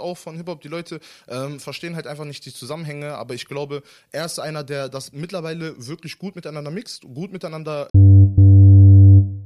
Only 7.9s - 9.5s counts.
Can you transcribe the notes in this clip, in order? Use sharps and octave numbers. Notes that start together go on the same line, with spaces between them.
G2
G2